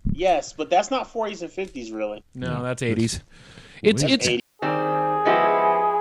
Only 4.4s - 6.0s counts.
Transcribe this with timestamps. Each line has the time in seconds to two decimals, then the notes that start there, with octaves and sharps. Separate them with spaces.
4.62 D#3 G3 C4 G#4
5.25 F3 G#3 B3 E4 G4